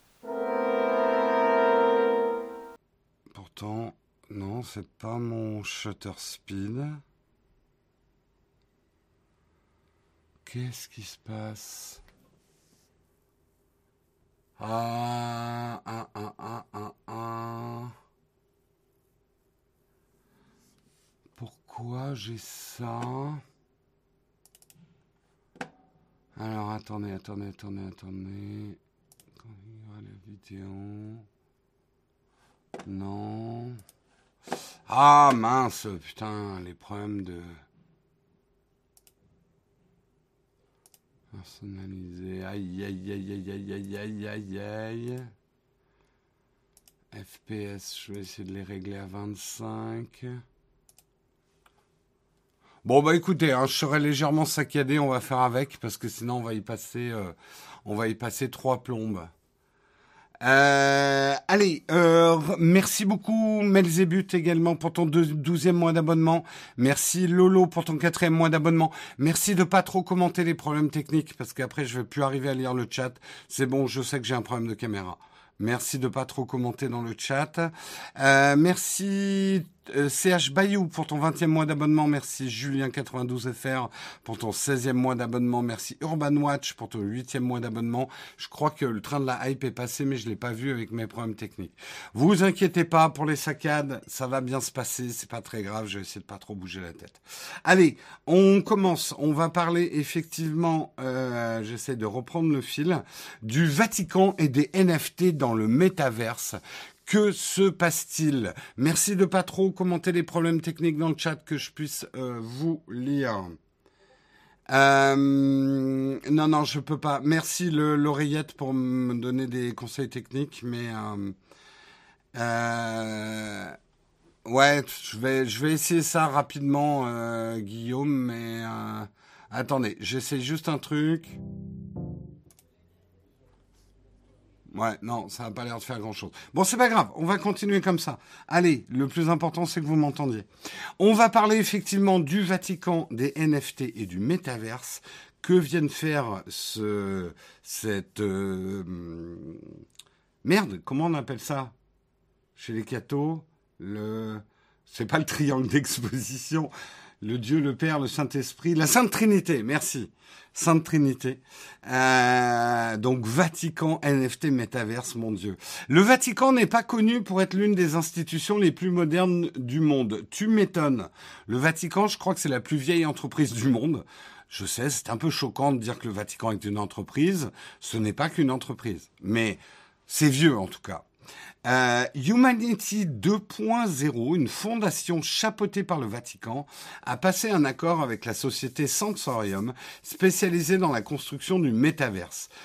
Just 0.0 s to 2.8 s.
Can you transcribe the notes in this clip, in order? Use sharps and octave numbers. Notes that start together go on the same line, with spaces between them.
A3 B3 C4 E4 A#4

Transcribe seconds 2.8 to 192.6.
Pourtant, non, c'est pas mon shutter speed. Qu'est-ce qui se passe? Ah, ah, ah, ah, ah, ah. Pourquoi j'ai ça? Alors, attendez, attendez, attendez, attendez. Quand il y aura la vidéo. Non. Ah mince, putain, les problèmes de. Personnalisé. Aïe, aïe, aïe, aïe, aïe, aïe, aïe, aïe, aïe. FPS, je vais essayer de les régler à 25. Bon bah écoutez, hein, je serai légèrement saccadé, on va faire avec parce que sinon on va y passer, euh, on va y passer trois plombes. Euh, allez, euh, merci beaucoup Melzébut également pour ton douzième mois d'abonnement. Merci Lolo pour ton quatrième mois d'abonnement. Merci de pas trop commenter les problèmes techniques parce qu'après je vais plus arriver à lire le chat. C'est bon, je sais que j'ai un problème de caméra. Merci de pas trop commenter dans le chat. Euh, merci CH euh, Bayou pour ton 20e mois d'abonnement. Merci Julien92FR pour ton 16e mois d'abonnement. Merci Urban Watch pour ton 8e mois d'abonnement. Je crois que le train de la hype est passé, mais je l'ai pas vu avec mes problèmes techniques. Vous inquiétez pas pour les saccades, ça va bien se passer, c'est pas très grave. Je vais essayer de pas trop bouger la tête. Allez, on commence. On va parler effectivement, euh, j'essaie de reprendre le fil, du Vatican et des NFT dans le métaverse. Que se passe-t-il? Merci de pas trop commenter les problèmes techniques dans le chat que je puisse euh, vous lire. Euh, non, non, je peux pas. Merci l'oreillette pour me donner des conseils techniques, mais euh, ouais, je vais, je vais essayer ça rapidement, Guillaume, mais attendez, j'essaie juste un truc. Ouais, non, ça n'a pas l'air de faire grand-chose. Bon, c'est pas grave, on va continuer comme ça. Allez, le plus important, c'est que vous m'entendiez. On va parler effectivement du Vatican, des NFT et du métaverse. Que viennent faire ce, cette... Euh, merde, comment on appelle ça? Chez les cathos Le... C'est pas le triangle d'exposition. Le Dieu, le Père, le Saint-Esprit, la Sainte Trinité, merci. Sainte Trinité. Euh, donc Vatican, NFT, Métaverse, mon Dieu. Le Vatican n'est pas connu pour être l'une des institutions les plus modernes du monde. Tu m'étonnes. Le Vatican, je crois que c'est la plus vieille entreprise du monde. Je sais, c'est un peu choquant de dire que le Vatican est une entreprise. Ce n'est pas qu'une entreprise. Mais c'est vieux en tout cas. Euh, Humanity 2.0, une fondation chapeautée par le Vatican, a passé un accord avec la société Sensorium, spécialisée dans la construction du métaverse.